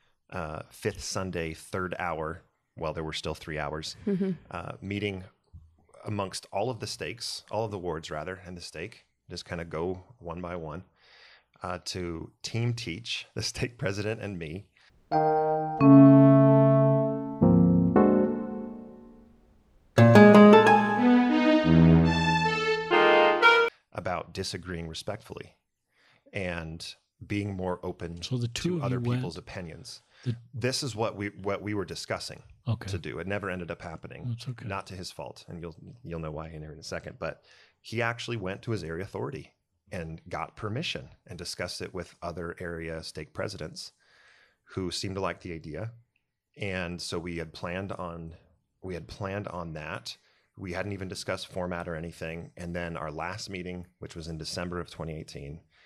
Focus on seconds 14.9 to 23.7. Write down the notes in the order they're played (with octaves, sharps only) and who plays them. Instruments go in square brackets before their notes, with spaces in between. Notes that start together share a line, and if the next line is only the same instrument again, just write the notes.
[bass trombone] D#3 [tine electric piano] F5 G5
[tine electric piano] C#3 [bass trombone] A3 [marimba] C#4
[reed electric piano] D2 G#2 F3 A#3 C4
G#3 A#3 D4 F#4 A4 C5
[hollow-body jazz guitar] A#2
G#3
G#3
A4
G#5
[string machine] B3
D#4
E2
A5
A4
[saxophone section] D#3 G#3 A#3 D#4 F4 A4
A#4 B4